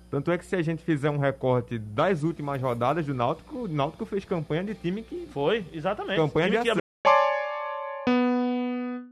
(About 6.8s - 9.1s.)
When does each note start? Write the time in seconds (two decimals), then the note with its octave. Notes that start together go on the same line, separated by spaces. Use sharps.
7.05 C#5 D5 G#5 A5 C6 D6
8.07 B3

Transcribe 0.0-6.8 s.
Tanto é que se a gente fizer um recorte das últimas rodadas do Náutico, o Náutico fez campanha de time que foi, exatamente. Campanha time de que acesso.